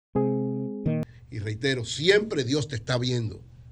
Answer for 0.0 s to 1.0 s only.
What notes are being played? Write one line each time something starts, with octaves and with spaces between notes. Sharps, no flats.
C3 G#3 C4 G#4
A#2 D#3 A#3 D#4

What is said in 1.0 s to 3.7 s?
Y reitero, siempre Dios te está viendo.